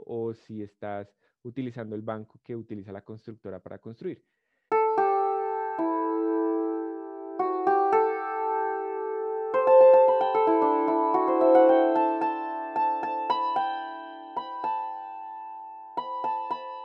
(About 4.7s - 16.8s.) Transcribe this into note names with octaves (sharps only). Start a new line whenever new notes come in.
A4
G4
E4
F#4
G4
A4
C5
A5
A5
A5
B5
G5
A4
E4
D4
E4
F#4
C5
E5
F#5
G5
A5
A5
A5
A5
B5
G5
B5
A5
B5
A5
B5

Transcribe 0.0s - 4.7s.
o si estás utilizando el banco que utiliza la constructora para construir.